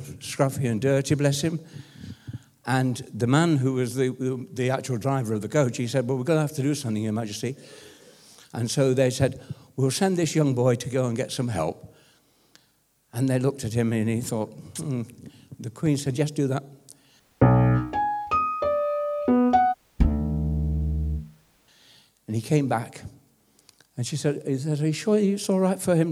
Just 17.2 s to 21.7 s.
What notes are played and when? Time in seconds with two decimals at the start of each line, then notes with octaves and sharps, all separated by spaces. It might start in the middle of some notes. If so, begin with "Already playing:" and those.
17.41 B1
17.93 G#5
18.31 D#6
18.62 D5
19.28 B3
19.53 F#5
20.00 D2 D#3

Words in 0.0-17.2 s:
scruffy and dirty, bless him. And the man who was the, the, actual driver of the coach, he said, Well, we're going to have to do something, Your Majesty. And so they said, We'll send this young boy to go and get some help. And they looked at him and he thought, hmm. the Queen said, Yes, do that.